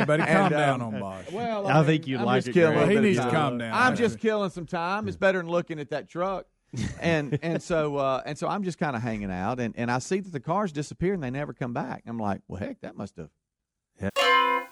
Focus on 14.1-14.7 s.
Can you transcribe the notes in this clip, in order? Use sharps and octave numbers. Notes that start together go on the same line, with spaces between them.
C4 F4 B4 C#5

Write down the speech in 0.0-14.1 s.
buddy, And, calm um, down on Bosch. Well, I think you'd I'm like it, killing Greg. He needs to calm down. I'm just killing some time. It's better than looking at that truck. and and so uh, and so I'm just kind of hanging out, and, and I see that the cars disappear and they never come back. I'm like, well, heck, that must have, Yeah.